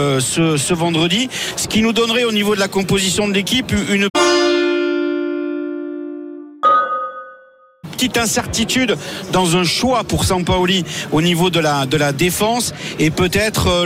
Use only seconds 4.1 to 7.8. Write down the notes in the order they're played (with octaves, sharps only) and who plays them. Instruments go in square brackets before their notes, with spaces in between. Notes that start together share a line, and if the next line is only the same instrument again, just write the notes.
[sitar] D4 F4
[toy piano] C5 D#6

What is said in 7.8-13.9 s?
petite incertitude dans un choix pour Sampaoli au niveau de la, de la défense et peut-être euh,